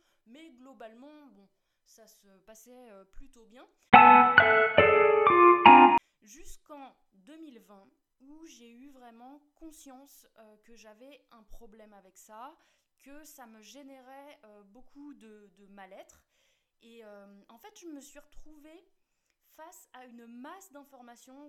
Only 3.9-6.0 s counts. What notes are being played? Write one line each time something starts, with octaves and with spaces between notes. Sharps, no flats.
B3 F#5 G#5 A5 E6
A4 E5 F#6
G#4 A4 D5
F4 D6
C4 D4 F4 G#5 A#5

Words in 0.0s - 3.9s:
mais globalement, bon, ça se passait euh, plutôt bien,